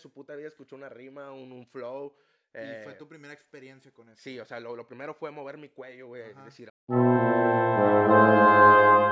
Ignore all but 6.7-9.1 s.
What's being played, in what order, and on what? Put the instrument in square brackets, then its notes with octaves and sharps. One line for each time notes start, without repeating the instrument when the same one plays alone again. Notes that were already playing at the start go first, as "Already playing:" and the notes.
[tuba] B2 [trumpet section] E4 A4 C5 E5 G5
[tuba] A#2
G#2
[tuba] A2 [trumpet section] F4 G#4 C5
[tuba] G#2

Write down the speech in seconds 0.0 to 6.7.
su puta vida escuchó una rima, un, un flow. Y fue eh, tu primera experiencia con eso. Sí, o sea, lo, lo primero fue mover mi cuello, güey. Decir,